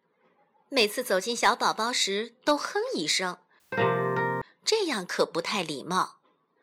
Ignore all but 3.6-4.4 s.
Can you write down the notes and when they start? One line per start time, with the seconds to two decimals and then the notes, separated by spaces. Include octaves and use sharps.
3.72 C5
3.77 C3 F3 A#3 A#4
4.16 A#4